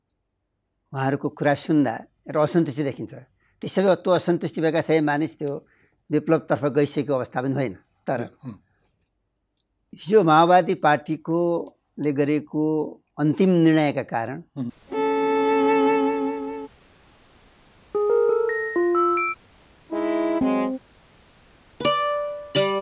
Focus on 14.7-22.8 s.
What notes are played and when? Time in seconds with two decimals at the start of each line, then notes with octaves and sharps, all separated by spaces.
14.91 C#4 A4
17.95 G#4
18.10 A#4
18.29 A4
18.49 A#6
18.76 F4
18.95 E6
19.17 D7
19.91 G#3 D#4 E4
20.41 F#3 G#3 C4
21.80 B4 D5
22.55 G3 D5 B5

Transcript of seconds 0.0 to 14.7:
उहाँहरूको कुरा सुन्दा एउटा असन्तुष्टि देखिन्छ। ती सबै त्यो असन्तुष्टि भएका सबै मानिस त्यो विप्लवतर्फ गइसकेको अवस्था पनि होइन। तर हिजो माओवादी पार्टीकोले गरेको अन्तिम निर्णयका कारण